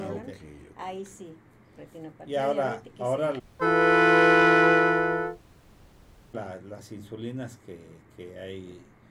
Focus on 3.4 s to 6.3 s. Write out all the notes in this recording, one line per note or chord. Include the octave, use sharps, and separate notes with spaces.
E3 F4 A4 B4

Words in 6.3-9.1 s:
la- las insulinas que, que hay